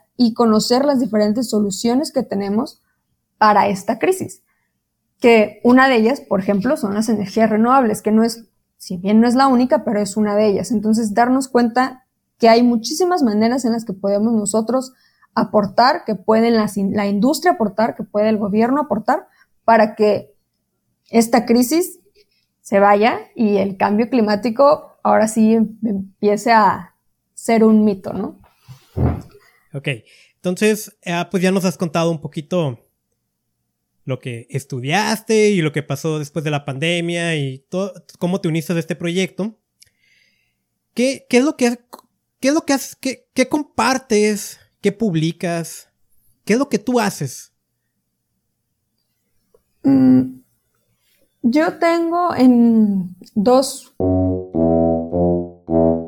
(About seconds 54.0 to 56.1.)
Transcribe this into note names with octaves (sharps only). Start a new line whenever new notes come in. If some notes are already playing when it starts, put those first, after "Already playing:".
Already playing: F#2
E2
F2
E2